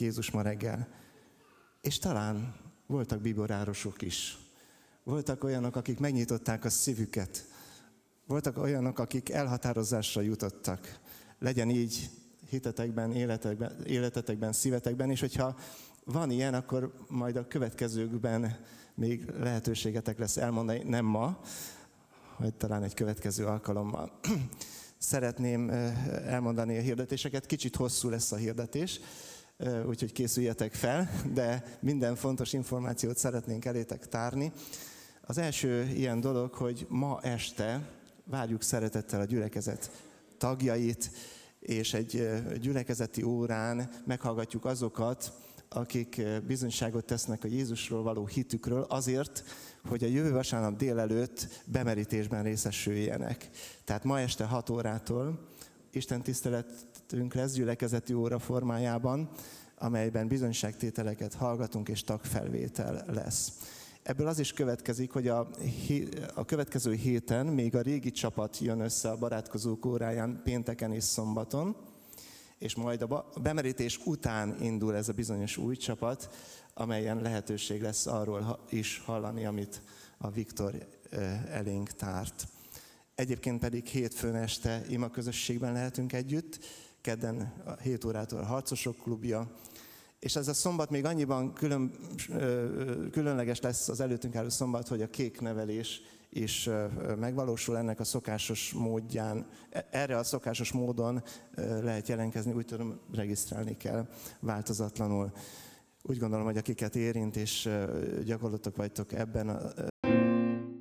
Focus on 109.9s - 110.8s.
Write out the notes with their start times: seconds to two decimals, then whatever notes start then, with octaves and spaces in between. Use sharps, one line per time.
110.04 A#2 C4